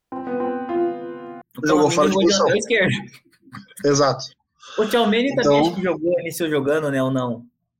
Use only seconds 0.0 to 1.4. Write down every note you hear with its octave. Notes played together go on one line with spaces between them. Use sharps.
C4
B3
C4
F4